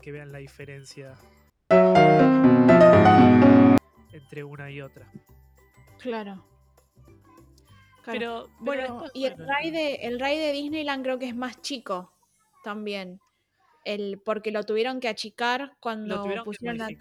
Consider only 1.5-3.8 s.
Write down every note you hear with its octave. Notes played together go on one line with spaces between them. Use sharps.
F#3 E5
D#3 F5
C4
B2
F3 E5
D#5
G#2
F#5
B2
C#4